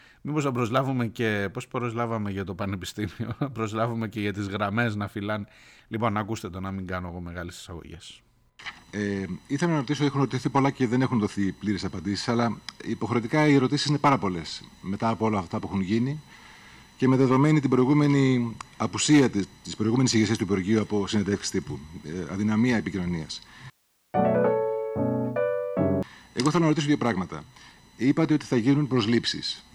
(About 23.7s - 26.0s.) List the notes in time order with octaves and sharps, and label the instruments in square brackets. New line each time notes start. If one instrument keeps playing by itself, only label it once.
[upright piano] B2 F#3 A3 D5 F#5
C#5 E5
B4 D5
A4 C#5
B2 A3 C#4
B4 D5
F#2 C#3 G3 D4 C#5 E5